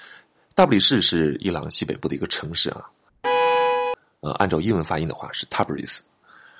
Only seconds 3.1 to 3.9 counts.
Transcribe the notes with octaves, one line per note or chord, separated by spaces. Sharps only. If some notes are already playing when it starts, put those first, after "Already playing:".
B4 G#5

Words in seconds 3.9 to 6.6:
呃，按照英文发音的话是 Tabriz。